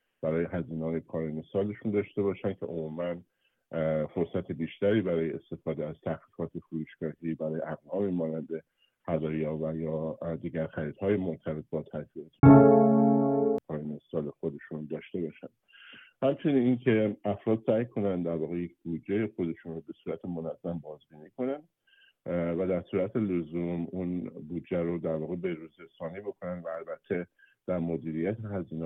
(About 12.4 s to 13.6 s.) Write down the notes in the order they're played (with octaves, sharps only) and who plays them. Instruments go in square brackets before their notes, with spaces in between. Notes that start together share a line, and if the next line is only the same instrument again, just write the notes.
[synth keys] C#3 A3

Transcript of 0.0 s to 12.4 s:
برای هزینه های پایان سالشون داشته باشن که عموما فرصت بیشتری برای استفاده از تخفیفات فروشگاهی برای اقوام مانند هدایا و یا دیگر خریدهای مرتبط با تعطیلات